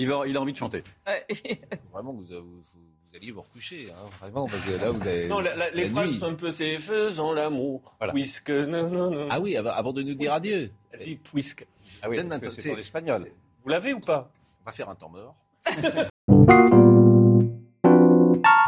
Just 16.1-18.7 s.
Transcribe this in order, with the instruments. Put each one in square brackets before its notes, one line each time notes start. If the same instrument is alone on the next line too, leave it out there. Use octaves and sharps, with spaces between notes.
[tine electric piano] C2 G2 B2 D3
A#3 F4 F#4 F#5 D#6 C7
A#2 G3 B3 F4
F3 C4 D4 F4 F#4 B4
A5 A#5 C#6 F6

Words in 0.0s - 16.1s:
Il, va- il a envie de chanter. Ouais. Vraiment, vous, vous, vous- vous alliez vous recoucher, hein, vraiment, parce que là, vous avez. Non, la- la- les la phrases nuit. sont un peu c'est faisons l'amour, puisque non, non, non. Ah oui, avant, avant de nous dire adieu. Elle dit puisque. Ah oui, c'est en espagnol. Vous l'avez ou pas? On va faire un temps mort.